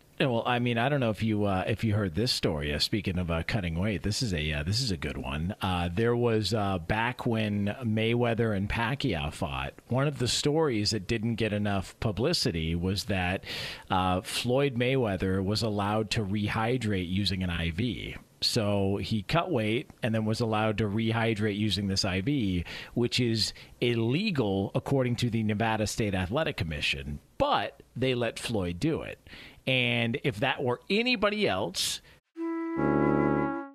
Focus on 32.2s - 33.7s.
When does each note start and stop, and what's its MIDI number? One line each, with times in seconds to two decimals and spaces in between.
32.36 33.57 64
32.77 33.44 38
32.77 33.72 61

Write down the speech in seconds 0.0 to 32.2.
Well, I mean, I don't know if you uh, if you heard this story. Uh, speaking of uh, cutting weight, this is a uh, this is a good one. Uh, there was uh, back when Mayweather and Pacquiao fought. One of the stories that didn't get enough publicity was that Floyd Mayweather was allowed to rehydrate using an IV. So he cut weight and then was allowed to rehydrate using this IV, which is illegal according to the Nevada State Athletic Commission. But they let Floyd do it. And if that were anybody else,